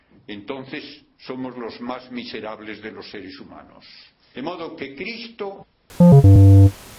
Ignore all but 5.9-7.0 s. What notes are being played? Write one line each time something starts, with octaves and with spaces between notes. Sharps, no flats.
F3
C#3
G2
G2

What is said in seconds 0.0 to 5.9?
entonces somos los más miserables de los seres humanos. De modo que Cristo